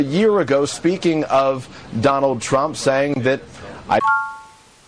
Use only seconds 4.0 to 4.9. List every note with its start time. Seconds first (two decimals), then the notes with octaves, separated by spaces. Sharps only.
4.01 C#6
4.04 A5
4.07 F6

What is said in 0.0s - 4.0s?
a year ago speaking of Donald Trump, saying that I